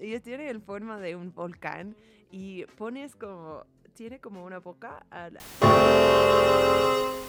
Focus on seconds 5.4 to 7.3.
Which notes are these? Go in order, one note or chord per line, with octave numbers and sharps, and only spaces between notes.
F1 G3 A3 C4 G#4 C#6